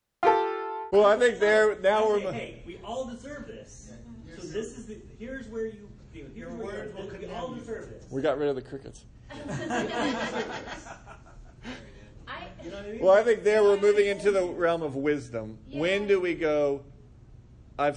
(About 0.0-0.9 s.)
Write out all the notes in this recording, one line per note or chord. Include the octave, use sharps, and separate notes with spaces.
F4 G4 A4